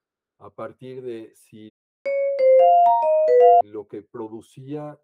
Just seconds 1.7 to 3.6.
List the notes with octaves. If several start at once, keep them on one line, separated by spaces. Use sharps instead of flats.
C#5
C5
F5
A#5
D#5
B4
F5